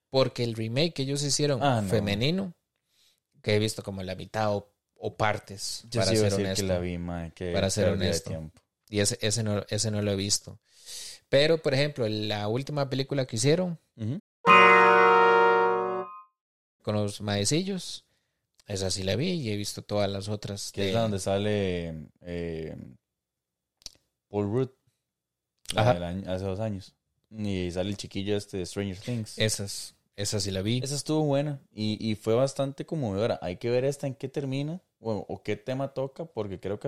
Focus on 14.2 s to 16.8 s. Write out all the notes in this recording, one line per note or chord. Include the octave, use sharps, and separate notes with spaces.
A#2 F#3 A#4 C6 D#6 D#7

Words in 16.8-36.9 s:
con los maecillos, esa sí la vi y he visto todas las otras. Que de- es la donde sale eh, Paul Rudd. año- hace dos años. Y sale el chiquillo este de Stranger Things. Esas, esas sí la vi. Esa estuvo buena y, y fue bastante conmovedora. Hay que ver esta en qué termina o, o qué tema toca, porque creo que